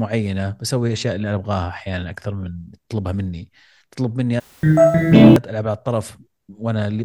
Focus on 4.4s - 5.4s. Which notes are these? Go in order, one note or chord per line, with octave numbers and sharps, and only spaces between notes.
D#3
E5
E3
C3 E3 A3 C4 D4 E4